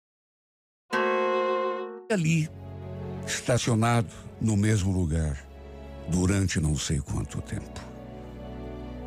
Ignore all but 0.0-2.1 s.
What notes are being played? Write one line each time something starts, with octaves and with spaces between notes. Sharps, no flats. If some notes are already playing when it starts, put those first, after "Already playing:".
A3 A#3 F#4 C5